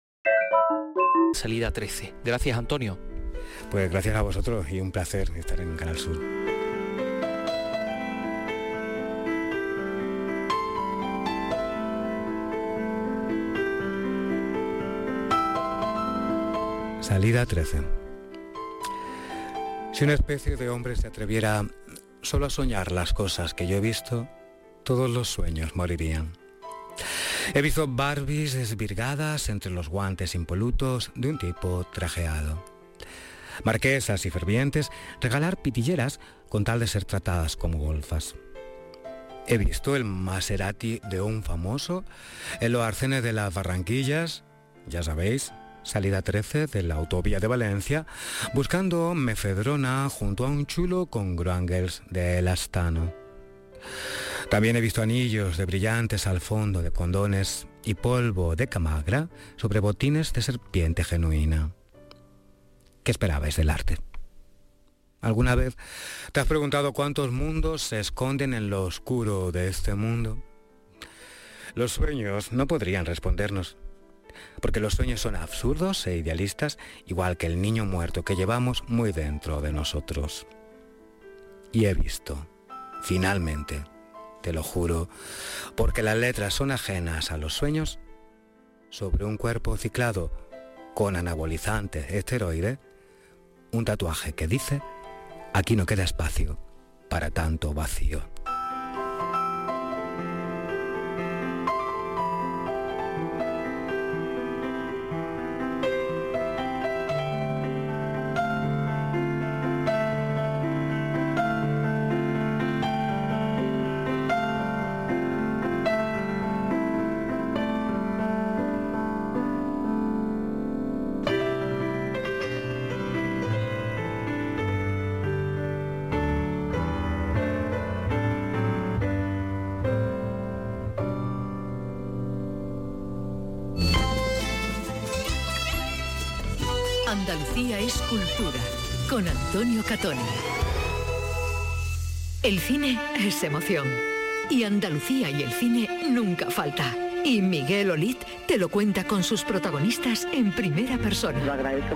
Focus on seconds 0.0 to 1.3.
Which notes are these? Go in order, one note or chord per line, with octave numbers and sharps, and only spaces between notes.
C#5 E5 G6 B6 C7 E7
F#6 D7
C#5 E5 B5 E6
D#4
F#4 C#5 C6 E7
E4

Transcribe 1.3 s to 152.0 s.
Salida 13. Gracias, Antonio. Pues gracias a vosotros y un placer estar en Canal Sur. Salida 13. Si una especie de hombre se atreviera solo a soñar las cosas que yo he visto, todos los sueños morirían. He visto Barbies desvirgadas entre los guantes impolutos de un tipo trajeado. Marquesas y fervientes regalar pitilleras con tal de ser tratadas como golfas. He visto el Maserati de un famoso en los arcenes de las Barranquillas, ya sabéis, salida 13 de la autovía de Valencia, buscando mefedrona junto a un chulo con gruangles de elastano. También he visto anillos de brillantes al fondo de condones y polvo de camagra sobre botines de serpiente genuina. ¿Qué esperabais del arte? ¿Alguna vez te has preguntado cuántos mundos se esconden en lo oscuro de este mundo? Los sueños no podrían respondernos porque los sueños son absurdos e idealistas, igual que el niño muerto que llevamos muy dentro de nosotros. Y he visto, finalmente, te lo juro, porque las letras son ajenas a los sueños, sobre un cuerpo ciclado con anabolizante esteroide, un tatuaje que dice, aquí no queda espacio para tanto vacío. Antonio Catón. El cine es emoción. Y Andalucía y el cine nunca falta. Y Miguel Olit te lo cuenta con sus protagonistas en primera persona. Lo agradezco